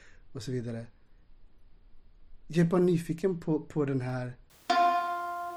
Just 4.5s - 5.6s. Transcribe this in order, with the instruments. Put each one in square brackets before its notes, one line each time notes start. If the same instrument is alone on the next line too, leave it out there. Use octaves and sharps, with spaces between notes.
[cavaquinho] F4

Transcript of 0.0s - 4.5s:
Och så vidare. Jag är bara nyfiken på, på den här.